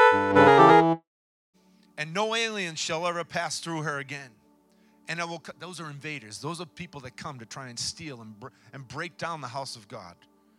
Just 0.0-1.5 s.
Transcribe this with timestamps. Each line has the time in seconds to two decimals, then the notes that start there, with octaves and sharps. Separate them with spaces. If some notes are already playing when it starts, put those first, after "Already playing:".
Already playing: A4 B4
0.13 G2
0.35 C#3 A4 B4
0.46 G#4 A#4
0.57 E3 G4 A4
0.68 G#4 A#4